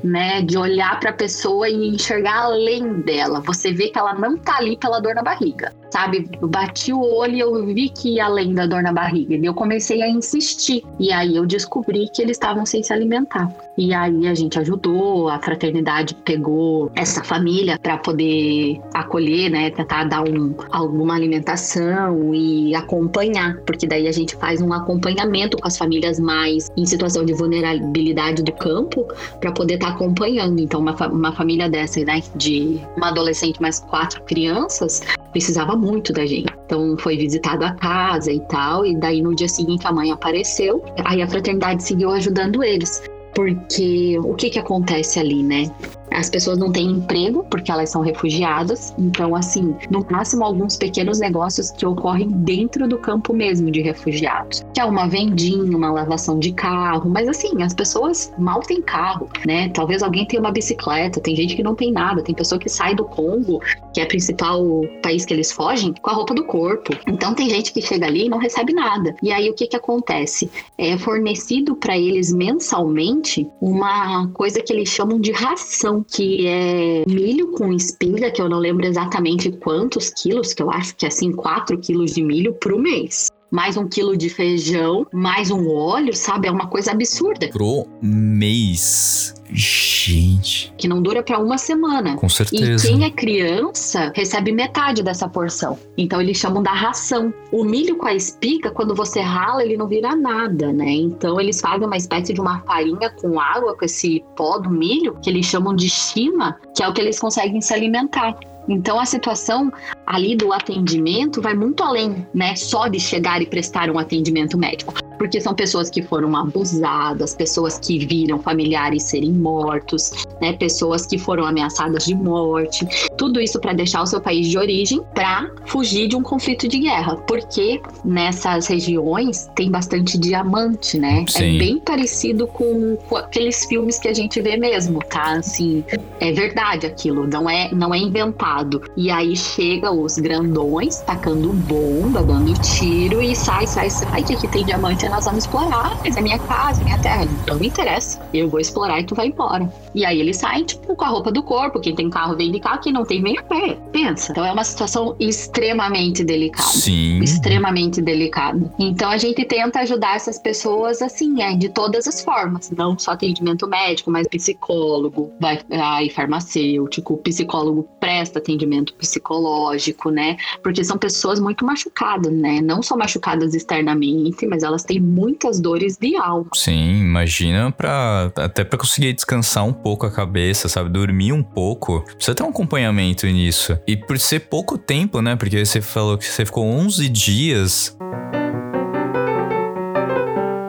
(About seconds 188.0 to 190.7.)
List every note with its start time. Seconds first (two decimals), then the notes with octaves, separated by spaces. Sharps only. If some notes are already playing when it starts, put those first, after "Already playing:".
Already playing: F#3
188.12 B2
188.33 B2 D4
188.53 B2
188.73 F#3 C4
188.93 C3 D4
189.14 C3 B4
189.27 A4
189.35 F#3 G4
189.50 F#3 A4
189.76 F#3
189.95 C3 D5
190.09 C5
190.15 C3 B4
190.26 A4
190.36 G3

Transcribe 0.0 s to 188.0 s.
Né? De olhar para a pessoa e enxergar além dela. Você vê que ela não tá ali pela dor na barriga, sabe? Bati o olho e eu vi que ia além da dor na barriga. E eu comecei a insistir. E aí eu descobri que eles estavam sem se alimentar. E aí a gente ajudou, a fraternidade pegou essa família para poder acolher, né? Tentar dar um, alguma alimentação e acompanhar, porque daí a gente faz um acompanhamento com as famílias mais em situação de vulnerabilidade do campo para poder estar acompanhando. Então, uma, uma família dessa, né, de uma adolescente mais quatro crianças, precisava muito da gente. Então, foi visitado a casa e tal, e daí no dia seguinte a mãe apareceu, aí a fraternidade seguiu ajudando eles. Porque o que que acontece ali, né? As pessoas não têm emprego porque elas são refugiadas. Então, assim, no máximo alguns pequenos negócios que ocorrem dentro do campo mesmo de refugiados. Que é uma vendinha, uma lavação de carro. Mas assim, as pessoas mal têm carro, né? Talvez alguém tenha uma bicicleta, tem gente que não tem nada. Tem pessoa que sai do Congo, que é o principal país que eles fogem, com a roupa do corpo. Então tem gente que chega ali e não recebe nada. E aí o que que acontece? É fornecido para eles mensalmente uma coisa que eles chamam de ração, que é milho com espiga, que eu não lembro exatamente quantos quilos, que eu acho que é assim 4 quilos de milho pro mês. Mais um quilo de feijão, mais um óleo, sabe? É uma coisa absurda, Pro mês. Gente, que não dura para uma semana. com E certeza. quem é criança recebe metade dessa porção. Então eles chamam da ração. O milho com a espiga, quando você rala, ele não vira nada, né? Então eles fazem uma espécie de uma farinha com água, com esse pó do milho, que eles chamam de chima, que é o que eles conseguem se alimentar. Então a situação ali do atendimento vai muito além, né? Só de chegar e prestar um atendimento médico. Porque são pessoas que foram abusadas, pessoas que viram familiares serem mortos, né? Pessoas que foram ameaçadas de morte. Tudo isso para deixar o seu país de origem para fugir de um conflito de guerra. Porque nessas regiões tem bastante diamante, né? Sim. É bem parecido com, com aqueles filmes que a gente vê mesmo, tá? Assim, é verdade aquilo, não é, não é inventado. E aí chega os grandões tacando bomba, dando tiro e sai, sai, sai, que aqui tem diamante nós vamos explorar, mas é minha casa, minha terra, não me interessa. Eu vou explorar e tu vai embora. E aí eles saem, tipo, com a roupa do corpo, quem tem carro vem de carro, quem não tem a pé. Pensa. Então é uma situação extremamente delicada Sim. extremamente delicado. Então a gente tenta ajudar essas pessoas assim, é, de todas as formas, não só atendimento médico, mas psicólogo, vai aí farmacêutico, o psicólogo presta atendimento psicológico, né? Porque são pessoas muito machucadas, né? Não só machucadas externamente, mas elas têm muitas dores de alma. Sim, imagina pra. Até pra conseguir descansar um pouco a cabeça, sabe? Dormir um pouco. Precisa ter um acompanhamento nisso. E por ser pouco tempo, né? Porque você falou que você ficou 11 dias.